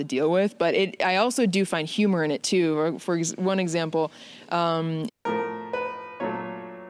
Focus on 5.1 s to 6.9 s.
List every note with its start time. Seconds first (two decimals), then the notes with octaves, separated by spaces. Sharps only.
5.25 A2 F3 A3 A#4
5.73 B4
6.20 A#2 F#3 A3 C#5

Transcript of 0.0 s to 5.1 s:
to deal with. But it, I also do find humor in it too. For one example, um,